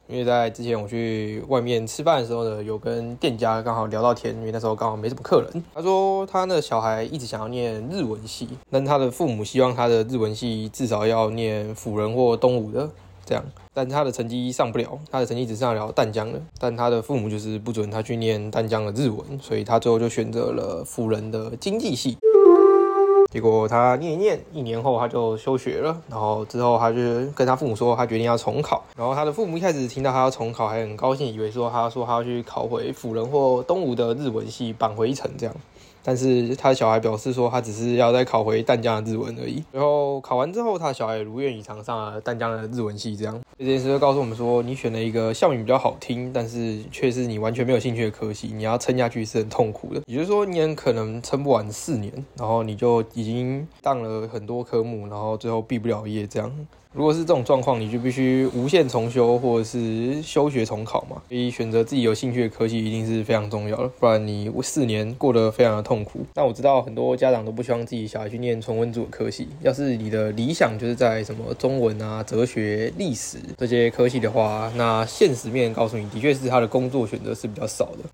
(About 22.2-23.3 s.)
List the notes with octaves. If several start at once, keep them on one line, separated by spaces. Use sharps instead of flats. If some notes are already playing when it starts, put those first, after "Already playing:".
A4
G4
F4
G4